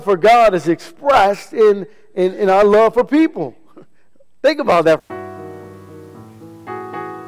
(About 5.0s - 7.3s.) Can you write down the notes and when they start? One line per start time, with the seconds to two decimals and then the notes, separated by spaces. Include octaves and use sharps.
5.10 G2 E4 F#4
5.36 D#3 F#3
5.63 G2
5.88 D#3 F#3
6.15 A2
6.41 E3
6.67 A2 F#4 G#4
6.93 E3 F#4 G#4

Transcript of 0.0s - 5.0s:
for God is expressed in, in, in our love for people. Think about that